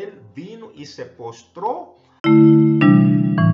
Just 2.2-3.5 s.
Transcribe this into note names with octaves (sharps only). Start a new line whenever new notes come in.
D3 A3 E4
C3 E3 G3 D4
A2 E3